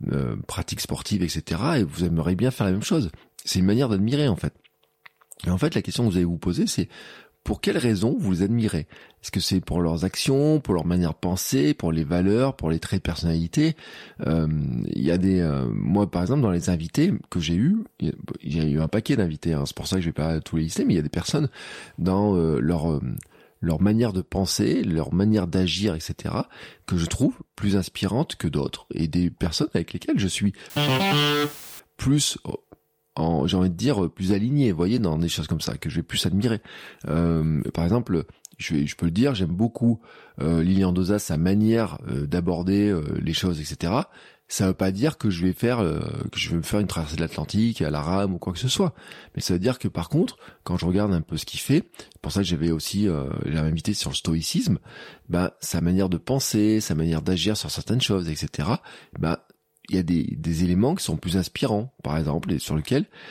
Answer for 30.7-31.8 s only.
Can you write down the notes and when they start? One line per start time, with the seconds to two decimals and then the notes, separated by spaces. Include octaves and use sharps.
30.77 D3
30.88 C3
31.00 G3
31.11 D3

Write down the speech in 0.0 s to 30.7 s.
pratique sportive, etc. et vous aimeriez bien faire la même chose. C'est une manière d'admirer en fait. Et en fait, la question que vous allez vous poser, c'est pour quelles raisons vous les admirez? Est-ce que c'est pour leurs actions, pour leur manière de penser, pour les valeurs, pour les traits de personnalité? Il y a des, moi par exemple dans les invités que j'ai eu, il y a eu un paquet d'invités. Hein, c'est pour ça que je vais pas tous les lister, mais il y a des personnes dans leur leur manière de penser, leur manière d'agir, etc., que je trouve plus inspirante que d'autres, et des personnes avec lesquelles je suis